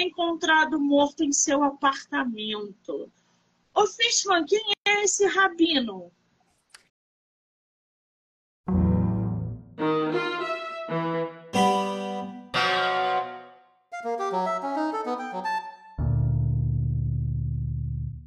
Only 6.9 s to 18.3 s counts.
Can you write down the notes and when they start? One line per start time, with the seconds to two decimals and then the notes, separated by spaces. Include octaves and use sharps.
8.68 A1 E2 F#3
9.79 D#3
10.12 F4
10.42 E5
10.89 E3
11.53 G3 B3 G4 B5
12.54 B2 F3 F#3
13.92 F5
14.04 A#3
14.19 G4
14.32 F#3
14.46 E5
14.63 C#4
14.76 D#4
14.93 A4
15.06 B3
15.19 G5
15.32 F#3
15.44 A5
15.98 D2 A#2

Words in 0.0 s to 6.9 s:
encontrado morto em seu apartamento. Ô Fishman, quem é esse rabino?